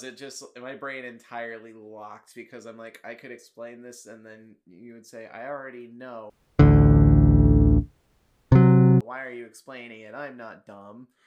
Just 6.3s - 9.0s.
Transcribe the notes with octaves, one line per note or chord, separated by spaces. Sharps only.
A1 D2 D3
C3 F#3